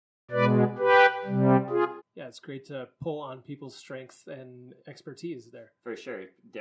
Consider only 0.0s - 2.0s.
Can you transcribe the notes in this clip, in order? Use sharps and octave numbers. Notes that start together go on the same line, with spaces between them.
B2 G#3 B4 D5
G4 B4
C3 G3
F4 G#4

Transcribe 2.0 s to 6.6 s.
Yeah, it's great to pull on people's strengths and expertise there. For sure.